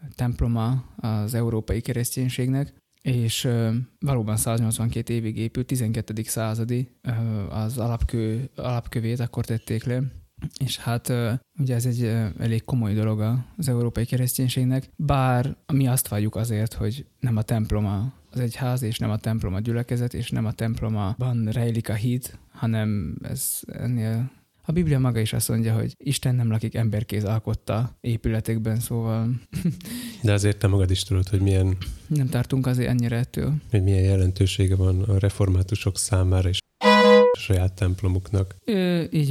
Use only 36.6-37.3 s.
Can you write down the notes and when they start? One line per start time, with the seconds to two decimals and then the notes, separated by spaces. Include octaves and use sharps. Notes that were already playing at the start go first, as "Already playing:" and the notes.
36.84 G#3 B4
37.03 G#3